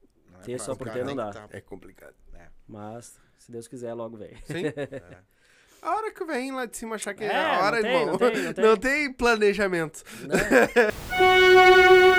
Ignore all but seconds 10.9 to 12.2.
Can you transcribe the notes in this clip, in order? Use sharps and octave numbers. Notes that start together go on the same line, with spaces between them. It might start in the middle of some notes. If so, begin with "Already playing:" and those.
F#4 F#5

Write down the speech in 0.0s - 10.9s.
Não é Ter só fácil, por cara. ter não Tem dá. tá- É complicado. Mas, se Deus quiser, logo vem. Sim. A hora que vem lá de cima achar que é, É, a hora, não tem, irmão. não tem, não tem. Não tem planejamento.